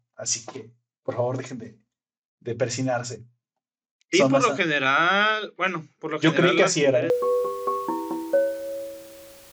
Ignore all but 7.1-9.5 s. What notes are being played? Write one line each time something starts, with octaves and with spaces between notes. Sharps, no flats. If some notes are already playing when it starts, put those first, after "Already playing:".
Already playing: B4
G4
G4
G4
E4
E4
C#5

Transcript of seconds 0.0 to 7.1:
Así que, por favor, dejen de, de persinarse. Y por lo general, bueno, por lo yo general, creí que así era.